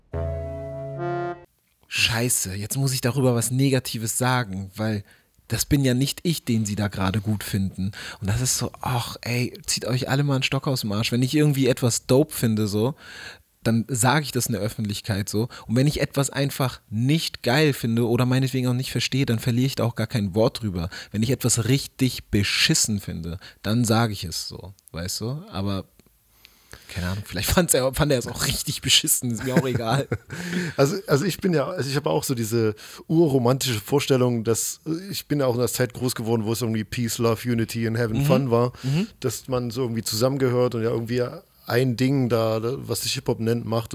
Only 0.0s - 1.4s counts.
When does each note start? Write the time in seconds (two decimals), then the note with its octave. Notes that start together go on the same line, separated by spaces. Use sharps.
0.13 E2 C#3 E5
0.97 F3